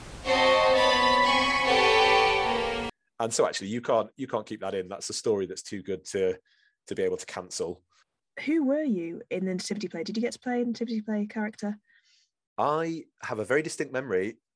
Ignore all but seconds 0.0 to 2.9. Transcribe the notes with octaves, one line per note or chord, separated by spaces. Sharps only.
C4 F#4 C5 C#5 D#5 A5
B3 C#5 B5 A6
C4 G#5 B5 C#6
G4 A4 B4 C#5 F#5 G5
A#3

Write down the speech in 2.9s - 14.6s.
and so actually you can't you can't keep that in. That's a story that's too good to to be able to cancel. Who were you in the nativity play? Did you get to play a nativity play character? I have a very distinct memory.